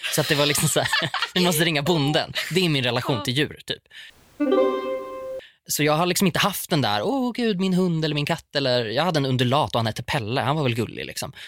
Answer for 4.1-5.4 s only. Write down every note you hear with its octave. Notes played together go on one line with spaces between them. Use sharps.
D4
C4
G4
C5